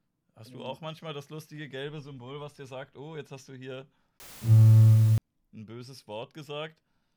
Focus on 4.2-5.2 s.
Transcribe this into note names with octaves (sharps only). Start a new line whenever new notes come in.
A2